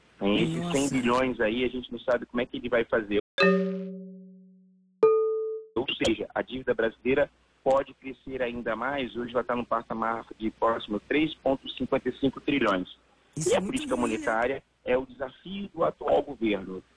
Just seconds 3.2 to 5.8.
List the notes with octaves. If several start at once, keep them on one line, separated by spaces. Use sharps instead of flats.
F#3 G4 C#5
A4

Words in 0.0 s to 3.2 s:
Esses 100 Nossa. bilhões aí, a gente não sabe como é que ele vai fazer.